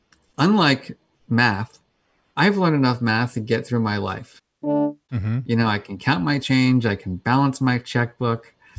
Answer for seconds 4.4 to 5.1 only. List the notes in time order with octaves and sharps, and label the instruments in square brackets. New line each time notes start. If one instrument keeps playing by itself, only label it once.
[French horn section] D3 A3 D4